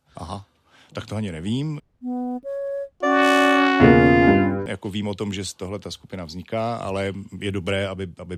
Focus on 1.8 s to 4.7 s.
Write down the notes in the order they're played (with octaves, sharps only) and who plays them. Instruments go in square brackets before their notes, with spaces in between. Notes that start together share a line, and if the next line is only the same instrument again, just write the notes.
[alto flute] B3
C#5
[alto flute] C#4 [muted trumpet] F#4 [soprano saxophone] D5
[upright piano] E1 C#3 A#3 [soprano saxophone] F4
[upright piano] G2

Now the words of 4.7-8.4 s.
Jako vím o tom, že z tohle ta skupina vzniká, ale je dobré, aby, aby